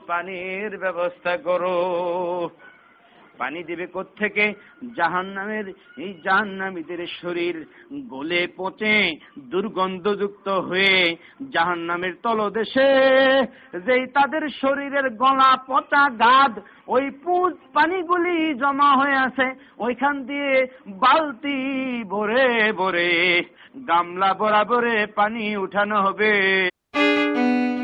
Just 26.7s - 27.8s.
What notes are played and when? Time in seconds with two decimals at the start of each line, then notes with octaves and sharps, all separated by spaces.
26.94 D4 G#4
27.34 B3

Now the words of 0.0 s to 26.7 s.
পানির ব্যবস্থা করো। পানি দেবে থেকে জাহান নামের এই জাহান নামীদের শরীর গলে পচে দুর্গন্ধযুক্ত হয়ে জাহান নামের তলদেশে, যেই তাদের শরীরের গলা পচা গাদ, ওই পুজ পানিগুলি জমা হয়ে আছে, ওইখান দিয়ে বালতি ভরে ভরে গামলা বরাবরে পানি উঠানো হবে।